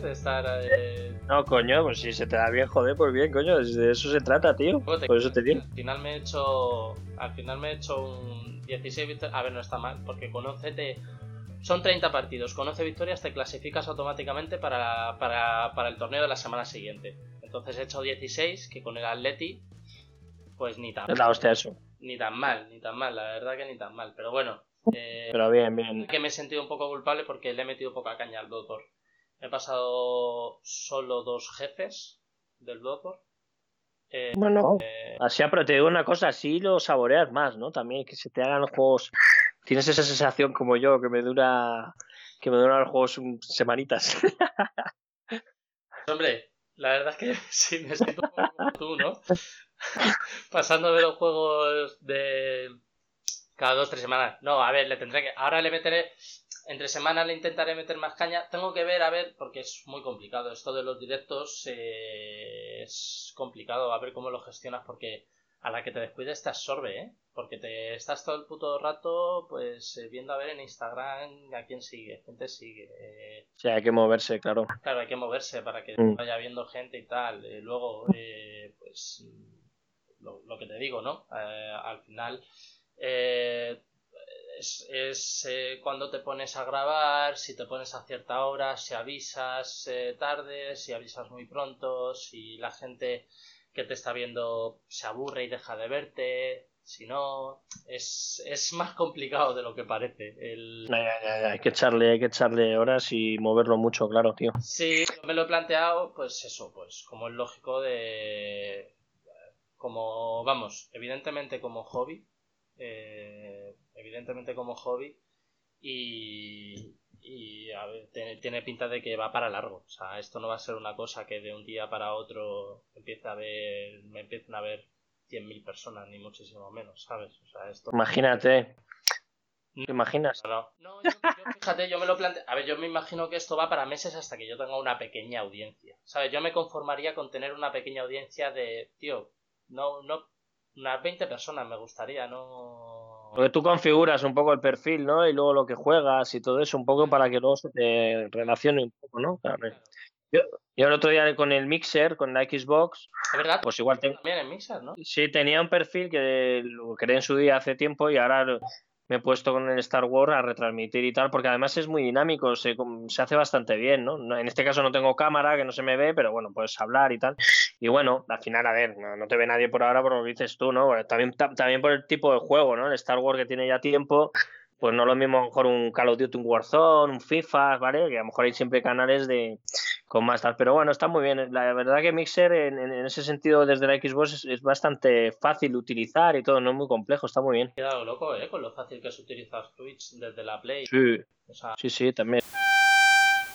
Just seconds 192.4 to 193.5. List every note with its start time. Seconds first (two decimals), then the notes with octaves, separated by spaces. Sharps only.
192.56 G5